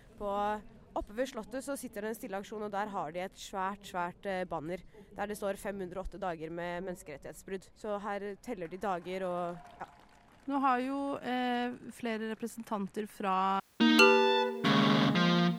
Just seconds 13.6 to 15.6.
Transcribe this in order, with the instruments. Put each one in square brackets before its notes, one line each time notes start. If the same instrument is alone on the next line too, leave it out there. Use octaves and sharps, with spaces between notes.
[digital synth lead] A#3 [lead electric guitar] D#4
[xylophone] G4 F6 F#7 [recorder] B4 [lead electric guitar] A5
[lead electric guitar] D#2 C#3 [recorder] G#3
[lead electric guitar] F3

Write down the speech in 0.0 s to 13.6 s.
På Oppe ved Slottet så sitter det en stilleaksjon, og der har de et svært svært eh, banner der det står 508 dager med menneskerettighetsbrudd. Så her teller de dager og ja. Nå har jo eh, flere representanter fra